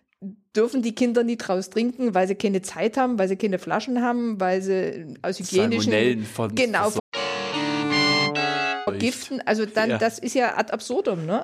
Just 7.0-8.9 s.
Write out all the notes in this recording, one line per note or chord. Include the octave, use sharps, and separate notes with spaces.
A#2 D3 A#4 C#5 F#5
A2 D3 D4 D#4
C#3 G3 C6
C#4 G#4 E5 F#5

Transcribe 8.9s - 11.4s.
vergiften. Also dann, Ja. das ist ja ad absurdum, ne?